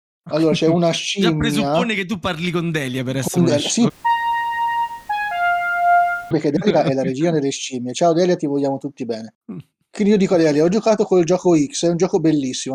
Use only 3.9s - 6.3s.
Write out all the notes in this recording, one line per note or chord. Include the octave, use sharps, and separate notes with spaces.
A#5
G#5
F5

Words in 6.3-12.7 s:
perché Delia è la regina delle scimmie. Ciao Delia, ti vogliamo tutti bene. Mm. Quindi io dico a Delia, ho giocato col gioco X, è un gioco bellissimo.